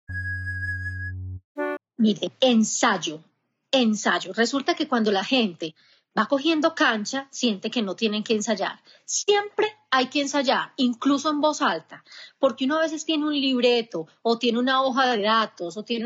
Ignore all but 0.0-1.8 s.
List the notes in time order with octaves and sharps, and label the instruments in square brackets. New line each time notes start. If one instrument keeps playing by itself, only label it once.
[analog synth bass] F#2 [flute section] G#6
[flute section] D4 F#4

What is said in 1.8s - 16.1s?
Mire, ensayo, ensayo. Resulta que cuando la gente va cogiendo cancha, siente que no tienen que ensayar. Siempre hay que ensayar, incluso en voz alta, porque uno a veces tiene un libreto o tiene una hoja de datos o tiene